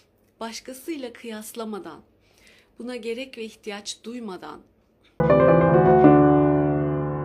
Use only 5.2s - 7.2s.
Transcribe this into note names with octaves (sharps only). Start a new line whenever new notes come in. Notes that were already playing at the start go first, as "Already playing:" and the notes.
Already playing: D2 E3 B4
C3 D5
C5
E3 D5
C5
D2
F#4
D2 F#4
D3 D4